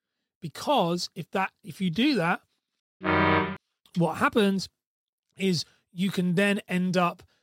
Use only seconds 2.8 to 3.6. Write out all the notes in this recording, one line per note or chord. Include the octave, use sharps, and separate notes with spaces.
F#2 D#3 G3